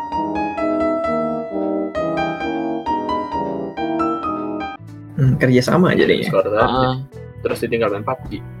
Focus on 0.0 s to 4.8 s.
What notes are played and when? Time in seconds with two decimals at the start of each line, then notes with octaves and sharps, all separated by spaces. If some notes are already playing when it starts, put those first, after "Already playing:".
Already playing: A#5
0.12 G2 E3 G#3 D#4 A#5
0.35 G#5
0.57 B2 G#3 D#4 E5
0.80 E5
1.04 E2 D#3 A#3 E5
1.50 G2 G3 A#3 D#4
1.95 D#2 C#3 E3 G3 D#5
2.17 G5
2.40 D#3 A#3 C#4 E4 G5
2.86 B2 G#3 D#4 A#5
3.09 B5
3.32 D#2 C#3 E3 G3 A#5
3.77 D#3 A#3 E4 G5
3.99 E6
4.23 E2 B2 G#3 D#4 D#6
4.60 G5